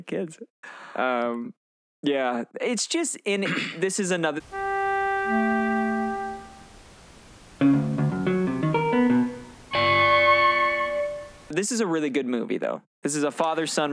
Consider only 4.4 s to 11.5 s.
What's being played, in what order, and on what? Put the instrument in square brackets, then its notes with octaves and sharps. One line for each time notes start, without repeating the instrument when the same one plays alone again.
[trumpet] G4
[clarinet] A3
[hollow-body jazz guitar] C#3
D2
D2
F#2
F#3
C3
D#3
A#4
B3
B2
[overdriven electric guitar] D5 G#5 [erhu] C#6